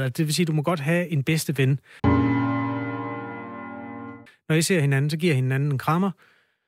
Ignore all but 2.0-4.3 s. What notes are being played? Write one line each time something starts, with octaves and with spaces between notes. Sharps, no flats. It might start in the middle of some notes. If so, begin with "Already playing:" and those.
G2 A#2 C#3